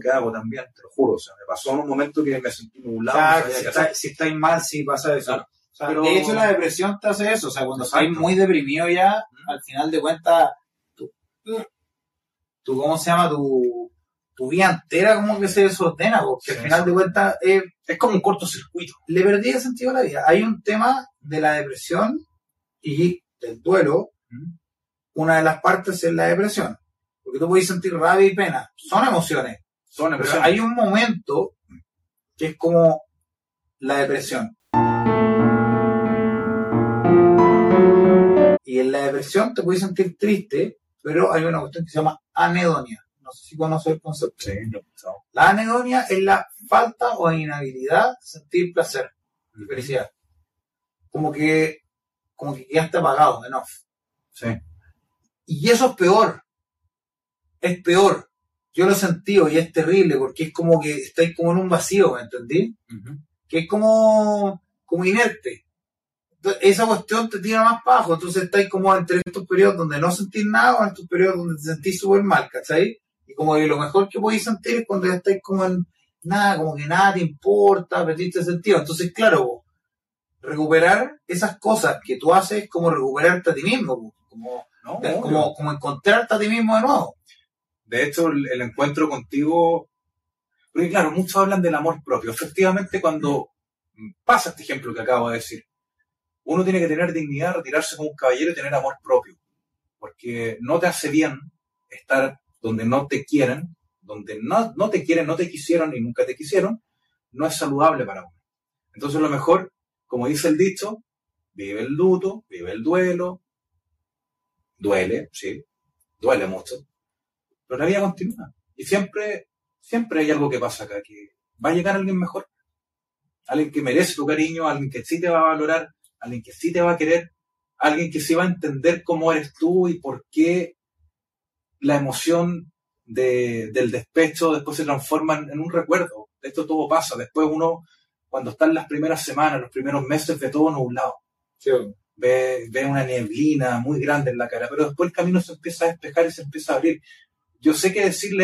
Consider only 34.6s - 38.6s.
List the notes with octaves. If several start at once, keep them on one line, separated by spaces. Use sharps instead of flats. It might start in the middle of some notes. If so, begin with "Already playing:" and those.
A#2 A5
A3
A#2
A3
A3
A3
A#2
F3
A3 B5
F#3
F#3
D4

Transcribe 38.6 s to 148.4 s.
Y en la depresión te puedes sentir triste, pero hay una cuestión que se llama anedonia. No sé si conoces el concepto. Sí, La anedonia es la falta o inhabilidad de sentir placer y felicidad. Como que, como que está apagado, enough. Sí. Y eso es peor. Es peor. Yo lo he sentido y es terrible porque es como que estáis como en un vacío, ¿me entendí? Que es como, como inerte esa cuestión te tira más bajo, entonces estáis como entre estos periodos donde no sentís nada o en estos periodos donde te sentís súper mal, ¿cachai? Y como que lo mejor que podéis sentir es cuando ya estáis como en nada, como que nada te importa, perdiste sentido. Entonces, claro, recuperar esas cosas que tú haces es como recuperarte a ti mismo, como, como, como encontrarte a ti mismo de nuevo. De hecho, el, encuentro contigo, porque claro, muchos hablan del amor propio. Efectivamente, cuando pasa este ejemplo que acabo de decir, uno tiene que tener dignidad, retirarse como un caballero y tener amor propio. Porque no te hace bien estar donde no te quieren, donde no, no te quieren, no te quisieron y nunca te quisieron, no es saludable para uno. Entonces lo mejor, como dice el dicho, vive el luto, vive el duelo, duele, sí, duele mucho, pero la vida continúa. Y siempre, siempre hay algo que pasa acá, que va a llegar alguien mejor, alguien que merece tu cariño, alguien que sí te va a valorar, alguien que sí te va a querer, alguien que sí va a entender cómo eres tú y por qué la emoción del despecho después se transforma en, un recuerdo. Esto todo pasa. Después uno, cuando está en las primeras semanas, los primeros meses, ve todo nublado. Ve, ve una neblina muy grande en la cara, pero después el camino se empieza a despejar y se empieza a abrir. Yo sé que decirle